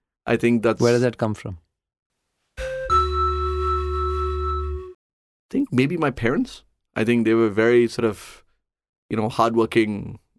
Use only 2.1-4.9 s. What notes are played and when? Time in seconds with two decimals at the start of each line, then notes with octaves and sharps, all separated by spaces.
2.58 F#1 C5
2.90 D2 F#4 E6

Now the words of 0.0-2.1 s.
I think that's Where does that come from?